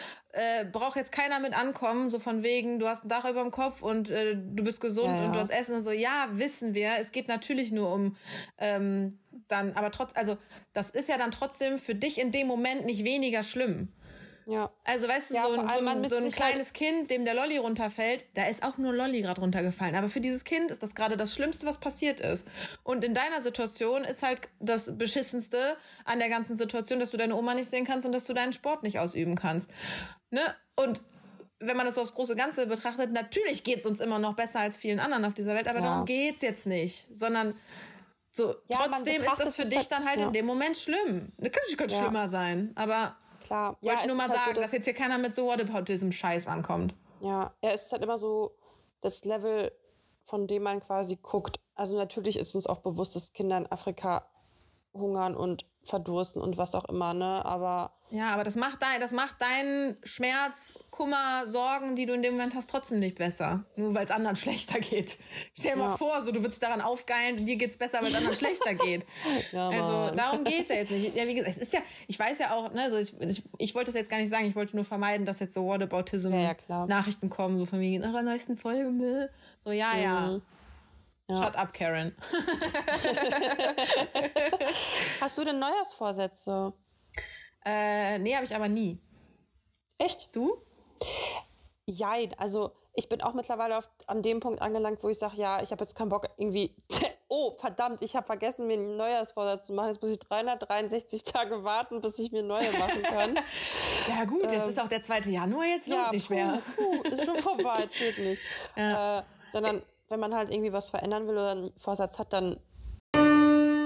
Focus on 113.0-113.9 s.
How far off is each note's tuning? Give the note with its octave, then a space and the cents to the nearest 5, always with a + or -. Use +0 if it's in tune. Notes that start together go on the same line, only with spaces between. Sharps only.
D4 +20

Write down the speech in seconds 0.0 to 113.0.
äh, braucht jetzt keiner mit ankommen, so von wegen, du hast ein Dach über dem Kopf und äh, du bist gesund ja, ja. und du hast Essen und so, ja, wissen wir, es geht natürlich nur um ähm, dann, aber trotz, also das ist ja dann trotzdem für dich in dem Moment nicht weniger schlimm. Ja. Also weißt du, ja, so, ein, so ein, so ein halt kleines halt Kind, dem der Lolli runterfällt, da ist auch nur Lolli gerade runtergefallen. Aber für dieses Kind ist das gerade das Schlimmste, was passiert ist. Und in deiner Situation ist halt das Beschissenste an der ganzen Situation, dass du deine Oma nicht sehen kannst und dass du deinen Sport nicht ausüben kannst. Ne? Und wenn man das so aufs große Ganze betrachtet, natürlich geht's uns immer noch besser als vielen anderen auf dieser Welt, aber ja. darum geht's jetzt nicht, sondern so ja, trotzdem ist das für dich halt, dann halt ja. in dem Moment schlimm. Natürlich könnte schlimmer sein, aber klar. Wollte ja, ich nur mal halt sagen, so, dass, dass, jetzt hier keiner mit so Whataboutism Scheiß ankommt. Ja, ja, es ist halt immer so das Level, von dem man quasi guckt. Also natürlich ist uns auch bewusst, dass Kinder in Afrika hungern und verdursten und was auch immer, ne? Aber. Ja, aber das macht dein, das macht deinen Schmerz, Kummer, Sorgen, die du in dem Moment hast, trotzdem nicht besser. Nur weil es anderen schlechter geht. Stell dir ja. mal vor, so du würdest daran aufgeilen, dir geht's besser, weil es anderen schlechter geht. Ja, also darum geht's ja jetzt nicht. Ja, wie gesagt, es ist ja, ich weiß ja auch, ne, so ich, ich, ich wollte das jetzt gar nicht sagen, ich wollte nur vermeiden, dass jetzt so Whataboutism ja, ja, Nachrichten kommen, so von mir nach der neuesten Folge. So, ja, ja. Ja. Shut up, Karen. Hast du denn Neujahrsvorsätze? Äh, nee, habe ich aber nie. Echt? Du? Jein, also ich bin auch mittlerweile auf, an dem Punkt angelangt, wo ich sage, ja, ich habe jetzt keinen Bock irgendwie, oh verdammt, ich habe vergessen, mir einen Neujahrsvorsatz zu machen. Jetzt muss ich 363 Tage warten, bis ich mir neue machen kann. ja gut, jetzt ähm, ist auch der 2. Januar, jetzt ja, nicht puh, mehr. Puh, ist schon vorbei, zählt nicht. Ja. Äh, sondern wenn man halt irgendwie was verändern will oder einen Vorsatz hat, dann